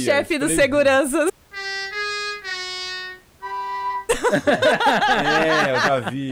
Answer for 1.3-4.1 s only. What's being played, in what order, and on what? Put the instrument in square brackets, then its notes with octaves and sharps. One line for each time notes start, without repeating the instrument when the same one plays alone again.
[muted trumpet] G4
G#4
F#4
[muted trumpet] G4 [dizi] B5